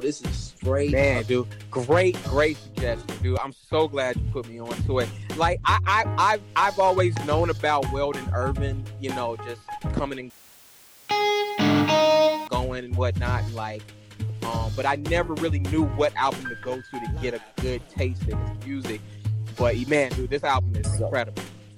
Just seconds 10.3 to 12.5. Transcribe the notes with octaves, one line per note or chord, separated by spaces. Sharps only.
G#4
G#2 D3
D#5 A#5